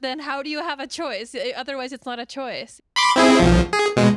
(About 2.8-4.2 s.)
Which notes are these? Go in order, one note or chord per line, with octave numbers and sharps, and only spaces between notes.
B5 C6 D6
C4 E4 G#4
B1 F3
G#4
B2 G#3